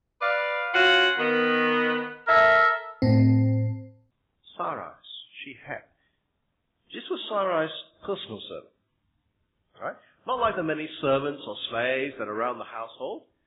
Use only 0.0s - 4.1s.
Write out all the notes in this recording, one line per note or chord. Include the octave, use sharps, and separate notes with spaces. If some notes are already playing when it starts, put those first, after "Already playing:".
B4 D5 F5
C#4 F4 F#4 F#5
D#3 B3
A4 A#4 E5
A2 C4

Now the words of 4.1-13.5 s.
Sarai's. She had. This was Sarai's personal servant. Right? Not like the many servants or slaves that are around the household.